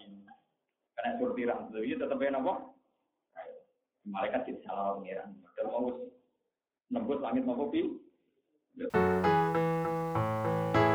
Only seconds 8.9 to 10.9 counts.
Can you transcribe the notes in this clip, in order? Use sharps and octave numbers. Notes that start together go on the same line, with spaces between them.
F#2 F#4 A4
E3 G#4 B4
E3
E3
A2
E3
A2 E4 G#4